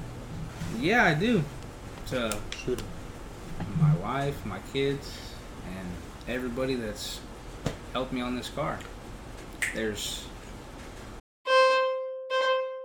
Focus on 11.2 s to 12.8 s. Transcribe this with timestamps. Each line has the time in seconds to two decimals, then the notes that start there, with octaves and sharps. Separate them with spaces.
11.47 C5
12.31 C5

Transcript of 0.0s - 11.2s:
Yeah, I do. To Shoot 'em. my wife, my kids, and everybody that's helped me on this car. There's